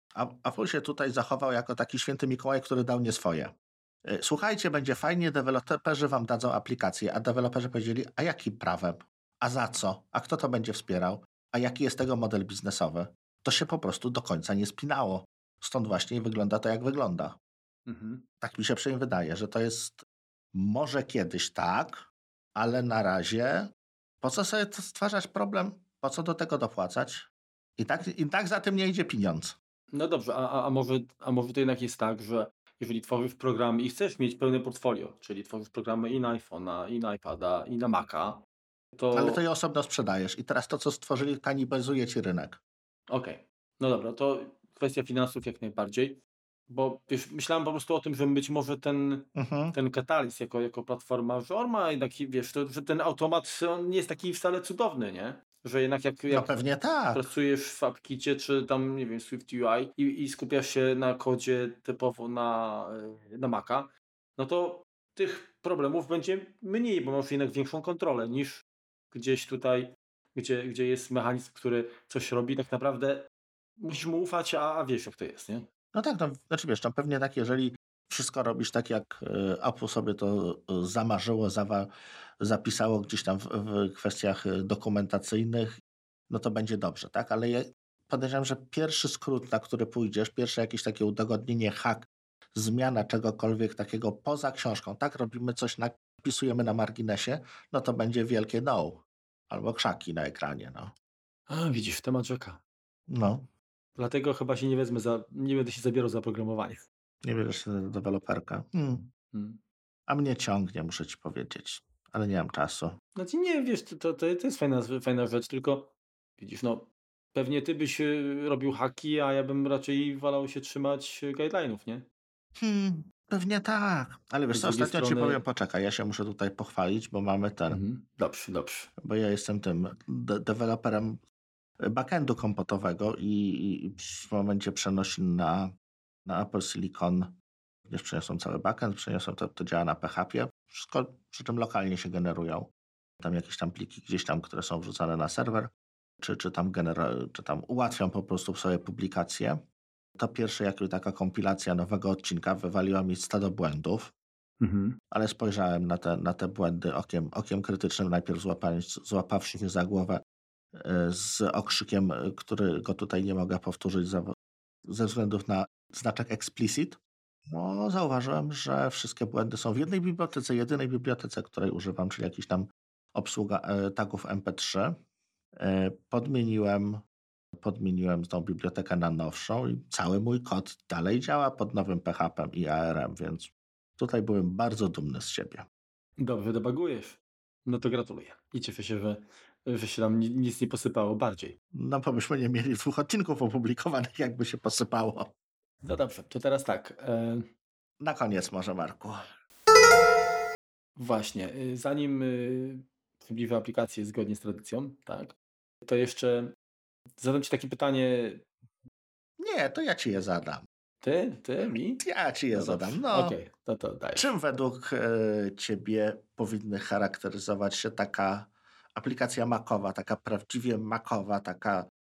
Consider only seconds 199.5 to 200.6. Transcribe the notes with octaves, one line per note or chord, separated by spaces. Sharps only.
A4
B4
A#4
F5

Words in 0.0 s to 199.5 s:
Apple się tutaj zachował jako taki święty Mikołaj, który dał nie swoje. E, słuchajcie, będzie fajnie, deweloperzy wam dadzą aplikację, a deweloperzy powiedzieli, a jakim prawem? A za co? A kto to będzie wspierał? A jaki jest tego model biznesowy? To się po prostu do końca nie spinało. Stąd właśnie wygląda to, jak wygląda. Mhm. Tak mi się przynajmniej wydaje, że to jest może kiedyś tak, ale na razie po co sobie stwarzać problem? Po co do tego dopłacać? I tak, i tak za tym nie idzie pieniądz. No dobrze, a, a, może, a może to jednak jest tak, że jeżeli tworzysz programy i chcesz mieć pełne portfolio, czyli tworzysz programy i na iPhone'a, i na iPada, i na Maca, to... Ale to je osobno sprzedajesz i teraz to, co stworzyli, kanibalizuje ci rynek. Okej. Okay. No dobra, to kwestia finansów jak najbardziej, bo wiesz, myślałem po prostu o tym, że być może ten, mhm. ten Catalyst jako, jako platforma, że on ma taki, wiesz, to, że ten automat on nie jest taki wcale cudowny, nie? Że jednak jak, jak no pewnie tak. pracujesz w AppKicie czy tam, nie wiem, Swift UI i, i skupiasz się na kodzie typowo na, na Maca, no to tych problemów będzie mniej, bo masz jednak większą kontrolę niż gdzieś tutaj gdzie, gdzie jest mechanizm, który coś robi, tak naprawdę musisz mu ufać, a, a wiesz jak to jest, nie? No tak, no, znaczy wiesz, no pewnie tak, jeżeli wszystko robisz tak, jak e, Apple sobie to e, zamarzyło, zawa, zapisało gdzieś tam w, w, kwestiach e, dokumentacyjnych, no to będzie dobrze, tak? Ale ja podejrzewam, że pierwszy skrót, na który pójdziesz, pierwsze jakieś takie udogodnienie, hack, zmiana czegokolwiek takiego poza książką, tak? Robimy coś, napisujemy na marginesie, no to będzie wielkie no. Albo krzaki na ekranie, no. A, widzisz, temat rzeka. No. Dlatego chyba się nie wezmę za, nie będę się zabierał za programowanie. Nie bierzesz się za deweloperka. Hmm. Hmm. A mnie ciągnie, muszę ci powiedzieć, ale nie mam czasu. Znaczy nie, wiesz, to, to, to jest fajna, fajna rzecz, tylko widzisz, no pewnie ty byś e, robił haki, a ja bym raczej wolał się trzymać guideline'ów, nie? Hmm, pewnie tak. Ale wiesz co, ostatnio strony... ci powiem, poczekaj, ja się muszę tutaj pochwalić, bo mamy ten... Mhm. Dobrze, dobrze. Bo ja jestem tym de deweloperem backendu kompotowego i, i w momencie przenosin na, na Apple Silicon również przeniosą cały backend, przeniosą to, to działa na PHP, wszystko przy czym lokalnie się generują. Tam jakieś tam pliki gdzieś tam, które są wrzucane na serwer, czy, czy, tam, genera- czy tam ułatwiam po prostu sobie publikację. To pierwsze, jak taka kompilacja nowego odcinka wywaliła mi stado błędów, mhm. ale spojrzałem na te, na te błędy okiem, okiem krytycznym, najpierw złapawszy się za głowę e, z okrzykiem, którego tutaj nie mogę powtórzyć ze względów na znaczek explicit, no, zauważyłem, że wszystkie błędy są w jednej bibliotece, jedynej bibliotece, której używam, czyli jakiś tam obsługa e, tagów MP3. E, podmieniłem, podmieniłem tą bibliotekę na nowszą i cały mój kod dalej działa pod nowym PHP i ARM, więc tutaj byłem bardzo dumny z siebie. Dobrze debagujesz. No to gratuluję. I cieszę się, że, że się nam nic nie posypało bardziej. No bo byśmy nie mieli dwóch odcinków opublikowanych, jakby się posypało. No dobrze, to teraz tak. E... Na koniec może, Marku.